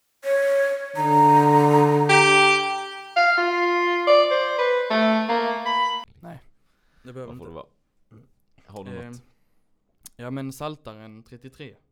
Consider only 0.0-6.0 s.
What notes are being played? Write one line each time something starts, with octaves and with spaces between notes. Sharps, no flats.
C#5
D3 A#5
G4
F5
F4
D5
C5
B4
A3
A#3
B5